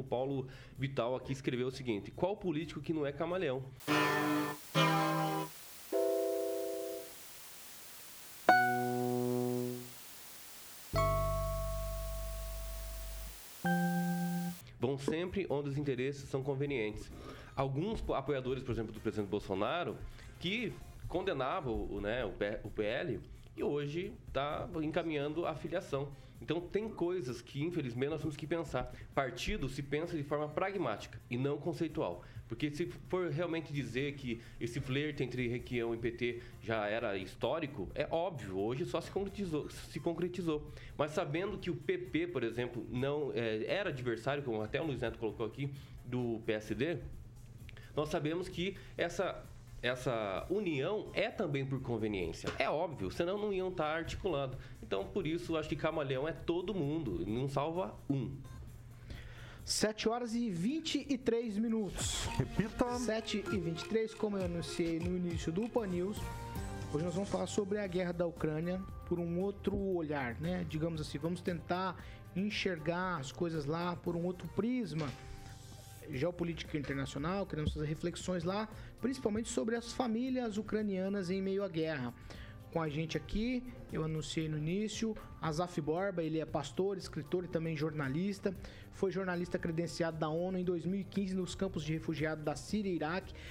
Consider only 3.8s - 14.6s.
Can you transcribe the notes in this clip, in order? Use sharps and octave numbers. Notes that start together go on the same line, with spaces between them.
G2 B2 D3
D#3 G3 C4
E4 G4 B4 C5 E5
B2 F#5
G1 E5 C#6
F3 G5 G6